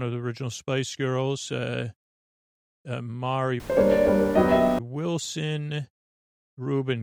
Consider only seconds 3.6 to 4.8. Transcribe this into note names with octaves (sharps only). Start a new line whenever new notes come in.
C5
G3 A#3 D4 C#5
D5
G3 A#3 D4
F#3 B3 D#4 G4 D#5
E5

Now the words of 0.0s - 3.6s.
of the original Spice Girls, Mari